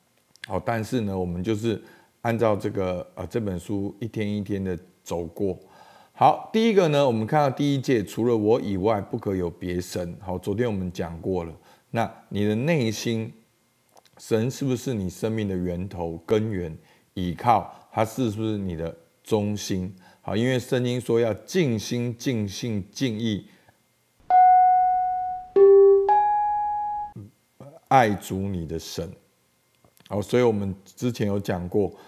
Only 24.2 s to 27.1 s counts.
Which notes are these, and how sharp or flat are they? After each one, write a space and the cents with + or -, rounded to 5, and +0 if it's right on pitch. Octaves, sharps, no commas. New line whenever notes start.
F#5 -10
G4 +15
G#5 +5